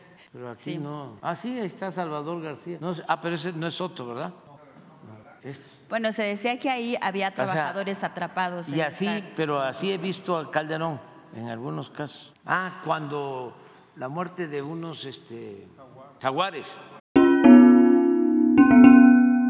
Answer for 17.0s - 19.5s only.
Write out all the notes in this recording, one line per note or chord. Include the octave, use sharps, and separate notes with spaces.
C#4 F4
B3 D#4
C#4
B3
C#4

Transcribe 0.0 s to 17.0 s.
Pero aquí no. Ah, sí, ahí está Salvador García. No, ah, pero ese no es otro, ¿verdad? Este. Bueno, se decía que ahí había trabajadores atrapados. Y así, esta- pero así he visto a Calderón en algunos casos. Ah, cuando la muerte de unos este, jaguares,